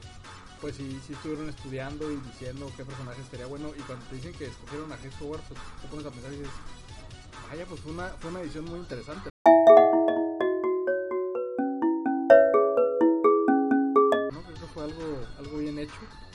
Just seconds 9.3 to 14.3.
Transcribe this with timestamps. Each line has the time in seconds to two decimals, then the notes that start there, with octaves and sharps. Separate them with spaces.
9.46 E4 E5 G#5
9.67 G#4 E5
9.77 D#5 F#5
9.93 E4
10.08 D#5
10.16 E4
10.40 F#4 D#5
10.64 F#4
10.87 C#5
11.11 F#4
11.35 B4
11.59 C#4
11.82 E4
12.06 C#4
12.30 B4 C#5 E5
12.54 G#4
12.77 B4
13.01 E4
13.24 G#4
13.48 C#4
13.71 C#4
13.96 G#4
14.12 D#5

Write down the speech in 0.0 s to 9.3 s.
Pues sí, sí estuvieron estudiando y diciendo qué personaje sería bueno. Y cuando te dicen que escogieron a His Howard, pues te pones a pensar y dices, vaya, pues fue una, fue una edición muy interesante,